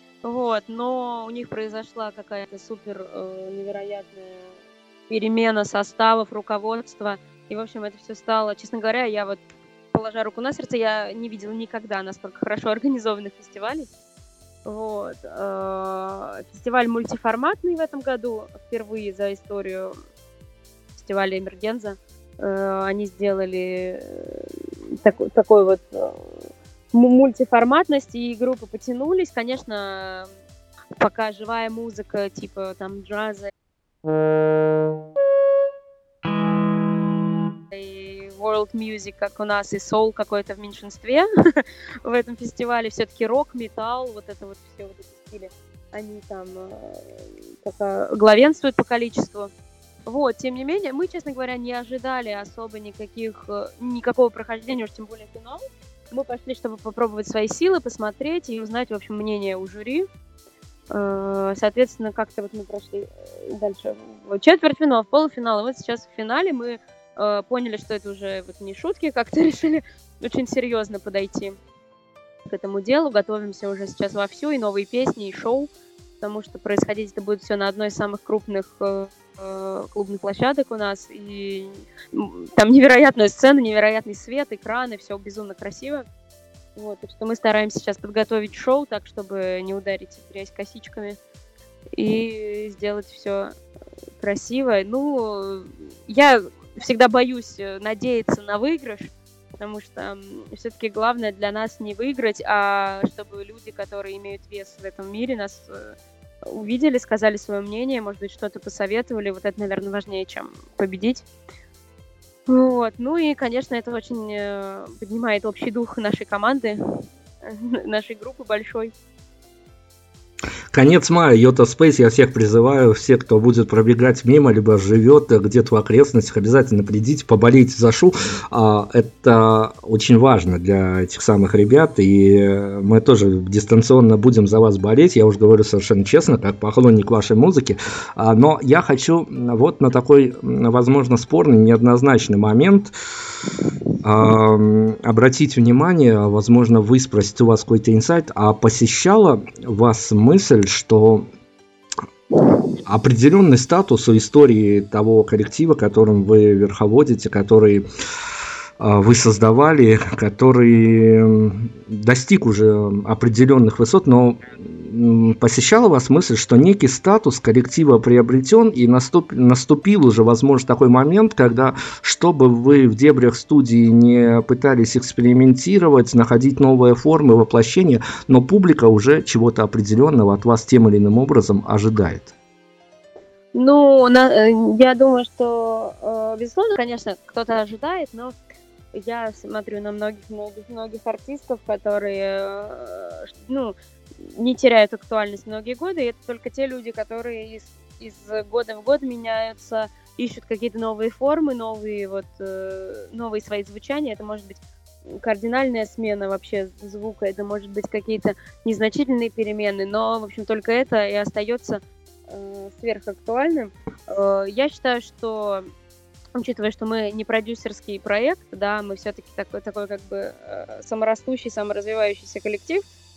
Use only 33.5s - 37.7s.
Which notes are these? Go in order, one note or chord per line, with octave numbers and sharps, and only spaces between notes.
D#3
C#5
E3 G#3